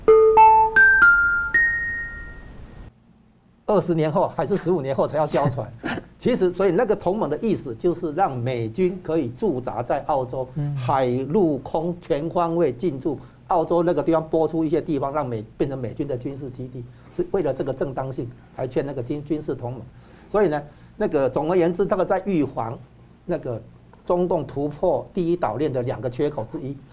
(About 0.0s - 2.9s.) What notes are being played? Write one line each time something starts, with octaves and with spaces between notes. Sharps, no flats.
A4
A5
G6
F6
A#6